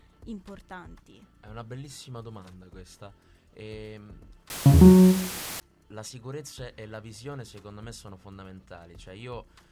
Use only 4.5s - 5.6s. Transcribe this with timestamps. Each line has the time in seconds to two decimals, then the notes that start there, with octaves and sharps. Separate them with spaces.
4.66 C#3
4.74 E2
4.81 F#3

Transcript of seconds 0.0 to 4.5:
importanti. È una bellissima domanda questa. E, ehm,